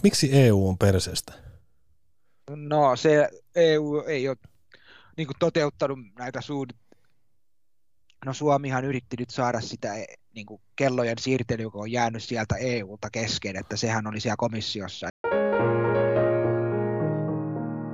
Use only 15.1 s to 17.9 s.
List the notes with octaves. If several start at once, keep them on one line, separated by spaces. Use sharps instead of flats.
A#4
G#3 C#5
A#4
A#2
G#3 A#4
C#5
A#2 D#5
A#2
G#3
D#3
D#3
A#3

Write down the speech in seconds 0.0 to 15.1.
Miksi EU on perseestä? No se EU ei ole niin kuin toteuttanut näitä suun... No Suomihan yritti nyt saada sitä niin kuin kellojen siirtelyä, kun on jäänyt sieltä EUlta kesken, että sehän oli siellä komissiossa,